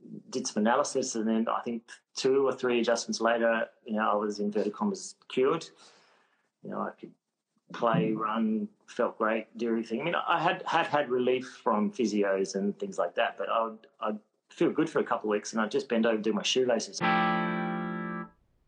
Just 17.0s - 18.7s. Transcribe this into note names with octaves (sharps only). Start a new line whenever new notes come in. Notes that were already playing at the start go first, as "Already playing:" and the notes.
F3 G3 A3 D4 E4 G4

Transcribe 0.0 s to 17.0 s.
did some analysis, and then I think two or three adjustments later, you know, I was inverted commas cured. You know, I could play, run, felt great, do everything. I mean, I had had had relief from physios and things like that, but I would I'd feel good for a couple of weeks, and I'd just bend over, do my shoelaces